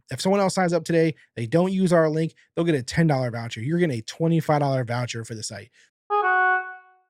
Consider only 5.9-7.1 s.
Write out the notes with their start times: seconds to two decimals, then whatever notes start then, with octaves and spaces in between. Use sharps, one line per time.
6.11 G#4
6.23 F#4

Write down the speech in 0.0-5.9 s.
If someone else signs up today, they don't use our link, they'll get a $10 voucher. You're getting a $25 voucher for the site.